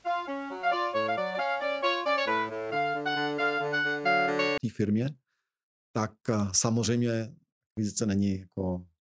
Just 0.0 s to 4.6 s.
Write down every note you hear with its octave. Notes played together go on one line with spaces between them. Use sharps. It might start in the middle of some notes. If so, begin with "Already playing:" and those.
F4 F5
C#4
F#3
F5
F4 D5
A2 C#5
F5
F#3 D5
D5
C#4 F5
C#4 D5
F4 C#5
C#4 D5
C#5
A2 B4
A2
D3 F5
D3
F#5
D3
D3 F5
D3
F#5
D3
F#3 F5
D3
C#5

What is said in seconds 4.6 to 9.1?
té firmě, tak samozřejmě akvizice není jako